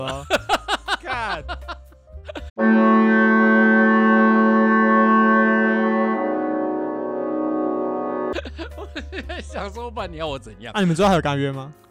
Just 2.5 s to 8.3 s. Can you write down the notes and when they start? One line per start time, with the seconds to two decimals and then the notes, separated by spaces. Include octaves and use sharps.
2.59 A2 F#3 A3
6.15 D2 C#3 F#3 B3 D#4